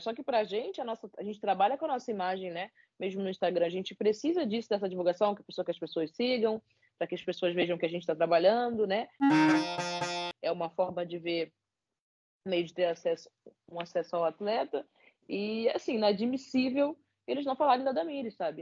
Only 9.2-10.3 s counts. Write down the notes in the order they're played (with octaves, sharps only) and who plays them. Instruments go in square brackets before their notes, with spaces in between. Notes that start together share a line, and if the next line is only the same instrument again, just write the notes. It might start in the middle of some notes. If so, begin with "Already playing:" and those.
[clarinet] C#4
[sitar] D#3 F#3 [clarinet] D#4
[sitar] F#3
F3
F3
F3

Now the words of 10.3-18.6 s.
É uma forma de ver, meio de ter acesso, um acesso ao atleta. E, assim, inadmissível eles não falarem da Damires, sabe?